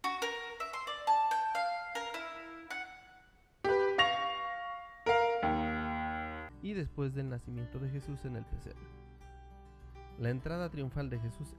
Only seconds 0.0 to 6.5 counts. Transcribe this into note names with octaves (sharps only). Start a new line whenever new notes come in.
F#4
A#4
E5
C6
D5
A5
G5
F5
A#4
E4
F#5
G4 B4
F5 C#6 A#6 F7
A#4 F5
D#2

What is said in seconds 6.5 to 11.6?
y después del nacimiento de Jesús en el pesebre. La entrada triunfal de Jesús